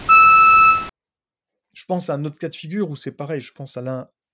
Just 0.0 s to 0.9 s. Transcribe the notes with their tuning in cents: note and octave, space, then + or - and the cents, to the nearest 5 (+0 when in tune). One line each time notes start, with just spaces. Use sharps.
E6 -10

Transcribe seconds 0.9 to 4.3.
Je pense à un autre cas de figure où c'est pareil, je pense à